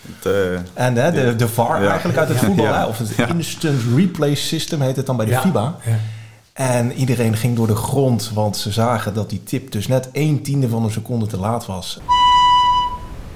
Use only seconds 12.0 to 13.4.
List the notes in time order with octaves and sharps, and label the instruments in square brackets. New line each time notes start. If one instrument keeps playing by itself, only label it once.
[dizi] B5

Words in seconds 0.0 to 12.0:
Eh, En hè, de, de VAR Ja. eigenlijk uit het voetbal. Ja. Hè? Of het Ja. Instant Replay System heet het dan bij de Ja. FIBA. En iedereen ging door de grond, want ze zagen dat die tip dus net een tiende van een seconde te laat was.